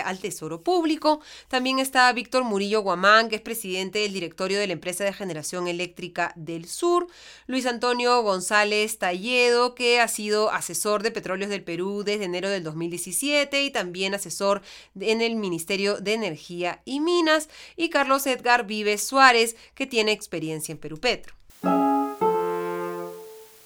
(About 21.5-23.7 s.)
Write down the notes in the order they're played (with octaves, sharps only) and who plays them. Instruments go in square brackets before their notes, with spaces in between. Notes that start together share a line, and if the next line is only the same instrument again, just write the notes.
[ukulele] C#4 E5 G#5 [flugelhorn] G#4
[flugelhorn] F3 [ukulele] A4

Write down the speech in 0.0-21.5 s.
al tesoro público. También está Víctor Murillo Guamán, que es presidente del directorio de la empresa de generación eléctrica del sur. Luis Antonio González Talledo, que ha sido asesor de Petróleos del Perú desde enero del 2017 y también asesor en el Ministerio de Energía y Minas. Y Carlos Edgar Vives Suárez, que tiene experiencia en Perú Petro.